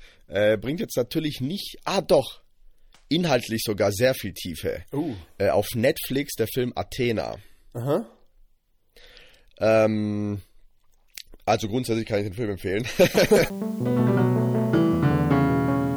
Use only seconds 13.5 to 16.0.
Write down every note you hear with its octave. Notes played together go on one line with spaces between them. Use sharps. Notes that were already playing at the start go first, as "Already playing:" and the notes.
Already playing: G3
A3
B2
B3
B2 A3
G3
B2 F#3
A3
A3
E3 G3
E2
D3
E2
C#3 C#4
B2
C#4